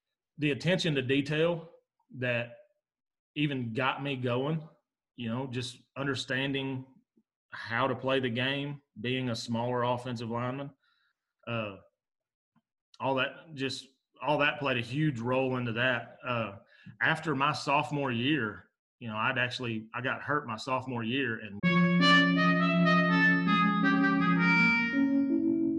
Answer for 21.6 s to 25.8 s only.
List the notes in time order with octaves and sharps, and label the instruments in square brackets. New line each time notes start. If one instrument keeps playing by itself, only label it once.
[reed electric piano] F3 [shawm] C#5
[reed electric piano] C#4 [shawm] D5
[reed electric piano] F3 [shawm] D#5
[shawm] E5
[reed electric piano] F3
[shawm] D#5
[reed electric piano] C#4 [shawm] A4
[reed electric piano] G#3 [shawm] G#4
[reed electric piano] C#4 [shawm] G4
[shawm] G4
[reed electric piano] F3 [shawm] G#4
[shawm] A#4
[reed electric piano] A#3
C#4
E4